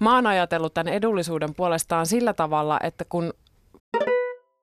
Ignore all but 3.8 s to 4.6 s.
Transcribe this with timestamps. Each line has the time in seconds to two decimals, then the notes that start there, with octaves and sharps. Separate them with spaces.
3.94 A#4
4.00 D5
4.07 B4